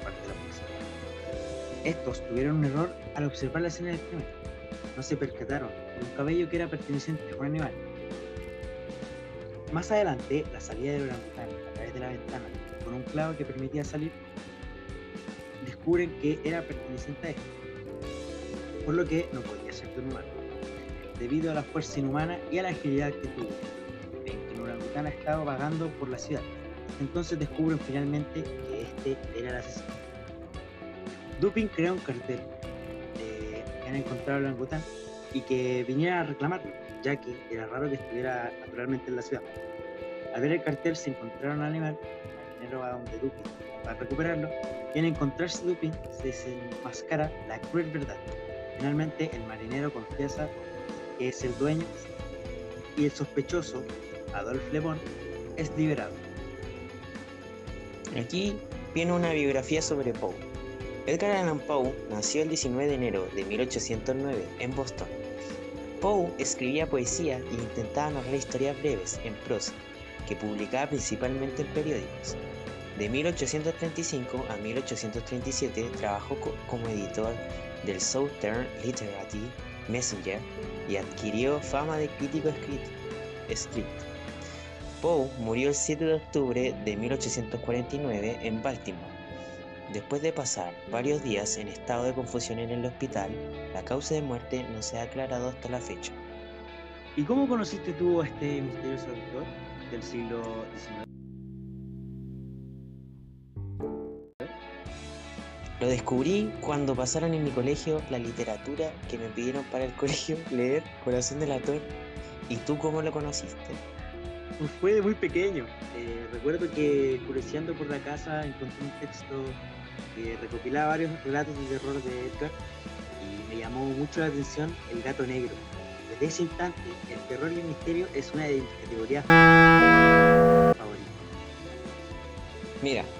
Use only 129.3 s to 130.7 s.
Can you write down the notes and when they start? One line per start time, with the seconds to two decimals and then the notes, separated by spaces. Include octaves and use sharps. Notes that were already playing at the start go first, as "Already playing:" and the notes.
Already playing: E3 E4
129.80 E2 E3 A#3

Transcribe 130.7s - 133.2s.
favoritas. Mira,